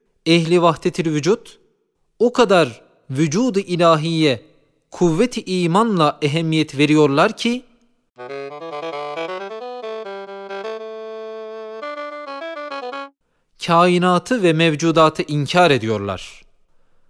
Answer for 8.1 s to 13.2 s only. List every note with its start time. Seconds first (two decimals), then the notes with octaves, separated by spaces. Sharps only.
8.18 B2
8.29 C#3
8.50 D3
8.60 E3
8.71 D3
8.82 E3
8.92 D3
9.16 E3
9.28 F#3
9.39 G3
9.49 A3
9.60 B3
9.82 A3
10.05 G3
10.27 G3
10.49 G3
10.63 A3
10.79 A3
11.82 D4
11.96 D4
12.11 D4
12.26 C#4
12.41 E4
12.56 D4
12.70 C#4
12.81 B3
12.92 C#4